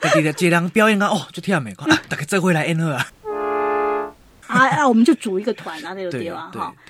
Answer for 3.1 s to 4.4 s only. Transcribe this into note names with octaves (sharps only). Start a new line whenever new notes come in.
A3 D4 F4 G#4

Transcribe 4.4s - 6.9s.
啊啊，我们就组一个团啊，那个地方哈。